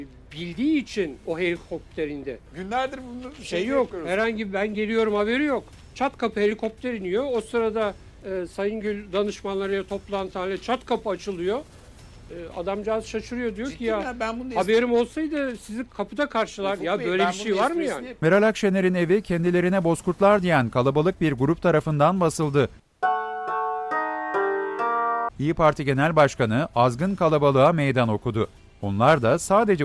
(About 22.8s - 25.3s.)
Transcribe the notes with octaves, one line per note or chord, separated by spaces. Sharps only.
A3 F#5
A3
D#4
G3
A#3